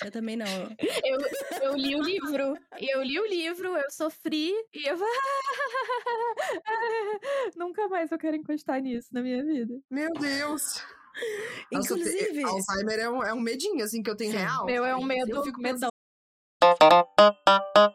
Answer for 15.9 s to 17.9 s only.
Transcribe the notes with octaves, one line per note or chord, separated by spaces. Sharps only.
F3
D#3
F3
G#3
G3
G#3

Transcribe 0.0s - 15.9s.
Eu também não. Eu, eu li o livro. Eu li o livro, eu sofri e eu. Nunca mais eu quero encostar nisso na minha vida. Meu Deus. Nossa, Inclusive, Alzheimer é um, é um medinho, assim, que eu tenho Sim. real. Meu, é um Eu medo, medão.